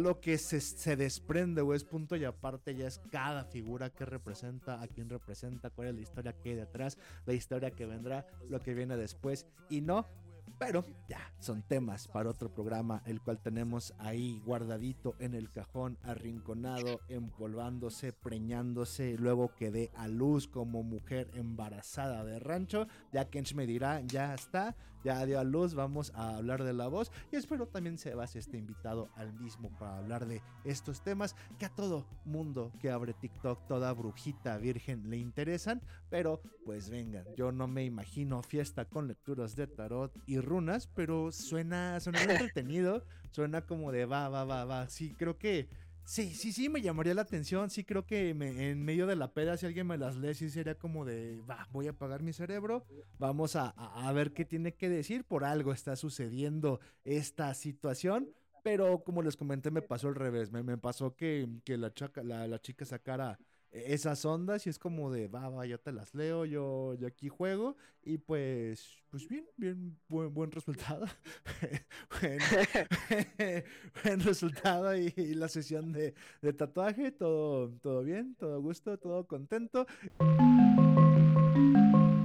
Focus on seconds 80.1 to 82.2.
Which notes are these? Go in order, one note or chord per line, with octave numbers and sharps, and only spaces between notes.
D#3
B3
G#3
D#3
D#3
D#3
D#3
C#4
G#3
D#3